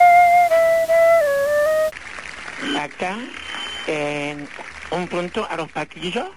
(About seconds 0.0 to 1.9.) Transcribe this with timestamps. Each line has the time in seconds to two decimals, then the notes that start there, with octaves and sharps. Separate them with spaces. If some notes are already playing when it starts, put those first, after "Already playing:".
Already playing: F5
0.49 E5
0.88 E5
1.21 D5
1.27 C#5
1.46 D5
1.66 D#5